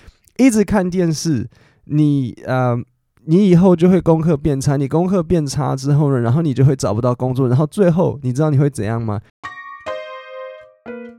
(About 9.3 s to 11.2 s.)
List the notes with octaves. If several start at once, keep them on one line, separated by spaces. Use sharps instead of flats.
C#6 D6 A#6
C5 D#5
A#3 B4